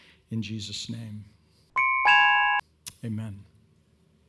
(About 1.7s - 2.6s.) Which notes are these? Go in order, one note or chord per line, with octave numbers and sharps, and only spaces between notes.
C6 C#7 D7
G#5 B5 G#6 E7 F7